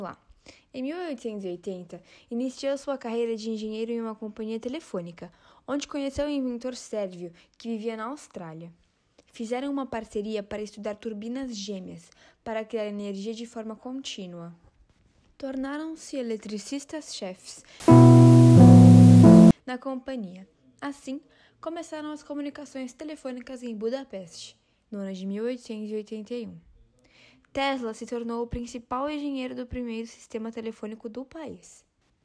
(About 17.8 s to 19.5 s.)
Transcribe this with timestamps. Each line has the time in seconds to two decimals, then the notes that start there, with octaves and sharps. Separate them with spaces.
17.88 B2 B3 E4
18.56 A2 F3 B3
19.24 F3 A3 E4